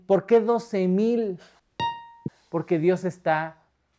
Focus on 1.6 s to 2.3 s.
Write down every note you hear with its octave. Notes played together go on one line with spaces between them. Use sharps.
A#5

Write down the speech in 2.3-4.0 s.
Porque Dios está